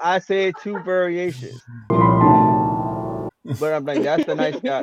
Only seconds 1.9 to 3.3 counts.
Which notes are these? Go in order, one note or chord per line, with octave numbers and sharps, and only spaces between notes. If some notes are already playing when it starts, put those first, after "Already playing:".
Already playing: C2 A#2 F3 C6
B5
D2 C3 D#3 A5